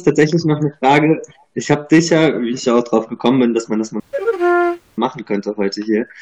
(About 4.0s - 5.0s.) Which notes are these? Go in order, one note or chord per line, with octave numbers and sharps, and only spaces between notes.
C#5
G4
A#4
G4
F4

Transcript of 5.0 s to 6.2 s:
machen könnte heute hier.